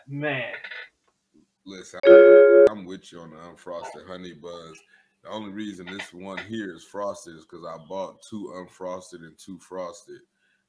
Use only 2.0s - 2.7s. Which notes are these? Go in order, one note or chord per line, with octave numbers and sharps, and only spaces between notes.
F4 G#4 C#5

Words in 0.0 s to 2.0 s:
Man. Listen,